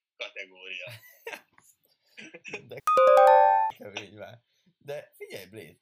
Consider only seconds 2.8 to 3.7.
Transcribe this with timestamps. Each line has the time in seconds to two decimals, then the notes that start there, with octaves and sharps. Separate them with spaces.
2.87 D#6
2.97 C5
3.07 D5
3.17 G5
3.27 A5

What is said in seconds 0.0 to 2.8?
kategória. de